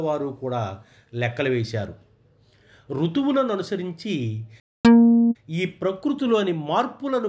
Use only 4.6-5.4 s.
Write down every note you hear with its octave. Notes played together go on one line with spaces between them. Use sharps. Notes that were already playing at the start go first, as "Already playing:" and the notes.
A#3